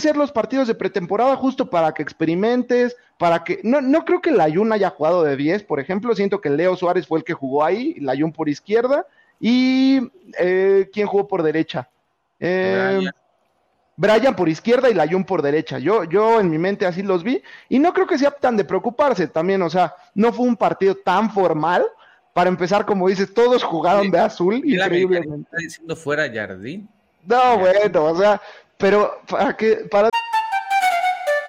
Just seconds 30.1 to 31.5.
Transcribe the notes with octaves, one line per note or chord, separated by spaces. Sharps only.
A#5
A5
G5
G5
F#5
F5
F#5
D5